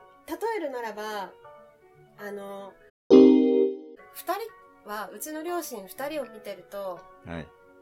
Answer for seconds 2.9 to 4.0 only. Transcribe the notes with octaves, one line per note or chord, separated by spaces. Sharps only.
C4 D#4 G4 A#4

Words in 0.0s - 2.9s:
例えるならば、あの、